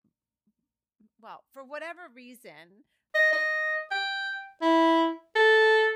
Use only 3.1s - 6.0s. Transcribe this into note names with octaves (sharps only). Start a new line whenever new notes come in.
D#5
D#5
G5
E4
A4